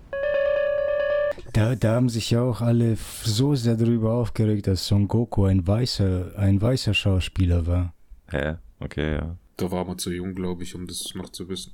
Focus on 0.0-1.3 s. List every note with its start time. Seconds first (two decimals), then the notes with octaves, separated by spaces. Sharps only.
0.13 C#5
0.23 D5
0.34 C#5
0.46 D5
0.56 C#5
0.66 D5
0.78 C#5
0.88 D5
1.00 C#5
1.10 D5